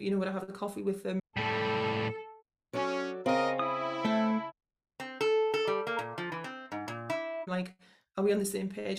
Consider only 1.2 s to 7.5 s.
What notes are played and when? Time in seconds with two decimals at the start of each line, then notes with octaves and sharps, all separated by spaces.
1.37 A2 G3 A4
2.73 F#3 C#4 D4 A4
3.26 C#3 C4 C#4 A#4 D#5
3.59 E4 D#6
4.05 A3 E5 G5 A5
5.00 C4
5.21 A4
5.54 A4
5.67 G3
5.87 A#3
5.99 A#2
6.18 F3
6.32 E3
6.44 C4
6.72 G#2
6.88 A#2
7.10 E4